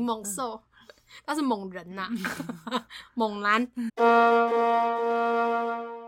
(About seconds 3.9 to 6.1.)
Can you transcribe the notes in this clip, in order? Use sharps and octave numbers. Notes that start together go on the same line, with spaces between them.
A#3
A#3
A#3